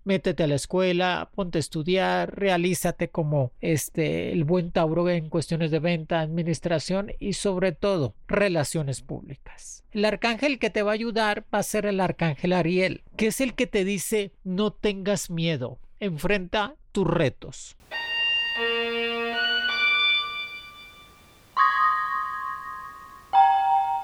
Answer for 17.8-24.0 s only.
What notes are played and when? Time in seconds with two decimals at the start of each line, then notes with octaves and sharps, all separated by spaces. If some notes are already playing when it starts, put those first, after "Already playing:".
17.91 A#5
18.58 A#3
19.34 F#6
19.68 D6
21.57 C6 C#6 D#6 G#6 A#6
23.33 G5 A#5